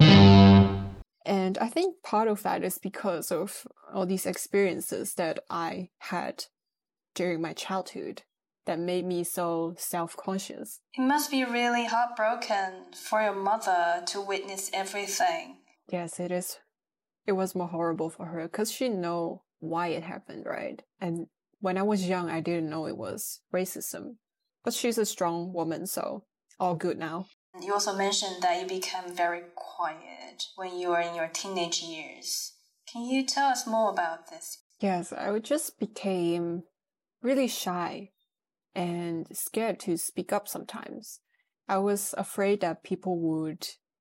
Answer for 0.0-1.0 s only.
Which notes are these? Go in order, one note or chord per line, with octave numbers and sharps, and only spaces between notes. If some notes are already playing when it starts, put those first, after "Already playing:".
D#3
G3
G2